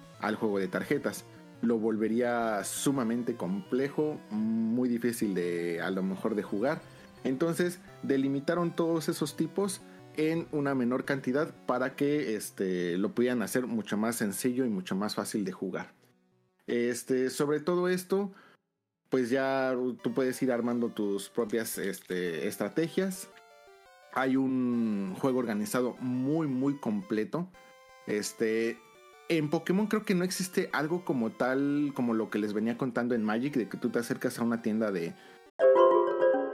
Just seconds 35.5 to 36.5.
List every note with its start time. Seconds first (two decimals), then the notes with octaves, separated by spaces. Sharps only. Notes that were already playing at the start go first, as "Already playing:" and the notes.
35.59 G4 A#4 C5 D5 E5
35.75 F4 F#4 B4 C5 C6 C#6
35.91 F4 G#4
36.07 A#4 C#5
36.20 F4 A4 C5 D5
36.34 C#4